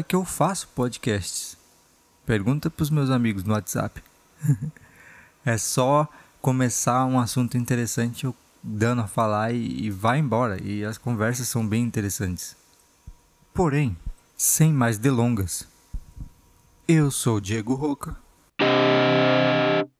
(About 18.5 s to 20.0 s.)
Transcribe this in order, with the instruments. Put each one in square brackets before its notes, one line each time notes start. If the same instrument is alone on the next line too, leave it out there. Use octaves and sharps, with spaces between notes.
[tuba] C3 [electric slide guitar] D4 G4 D#5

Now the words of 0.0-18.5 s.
que eu faço podcasts. Pergunta para os meus amigos no WhatsApp. é só começar um assunto interessante, eu dando a falar e, e vai embora. E as conversas são bem interessantes. Porém, sem mais delongas, eu sou Diego Roca